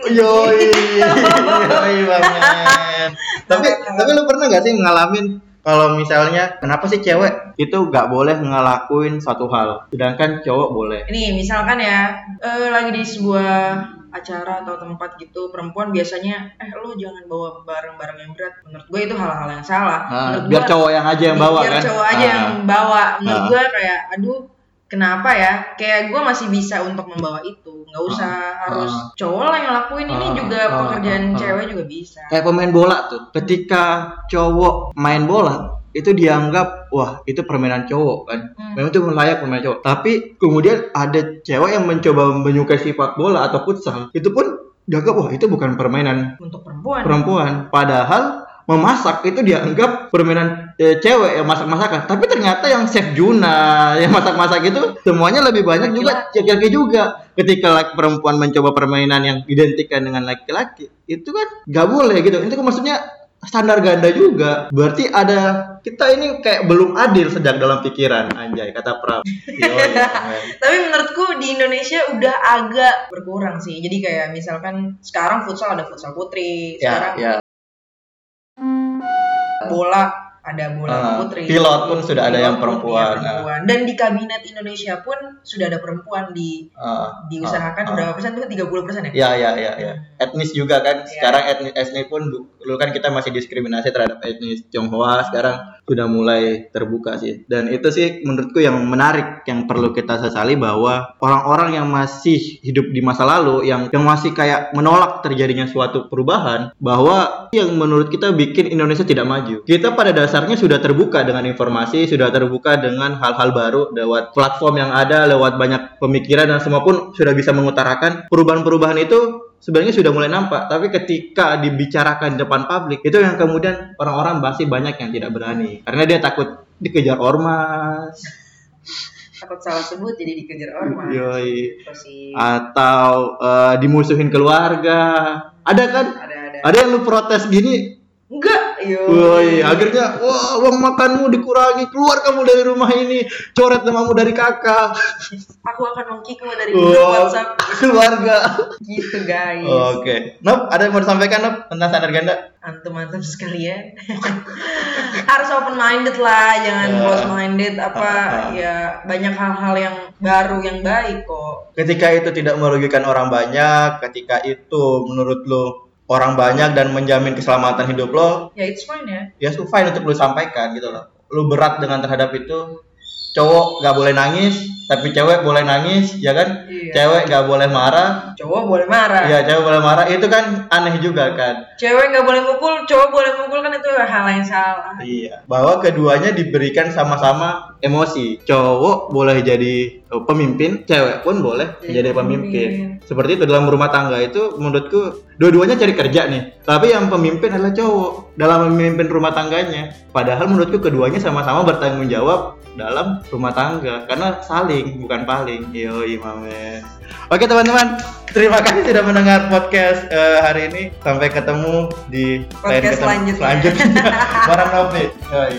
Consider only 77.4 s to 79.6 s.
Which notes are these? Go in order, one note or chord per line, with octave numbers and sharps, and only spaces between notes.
C4
F#5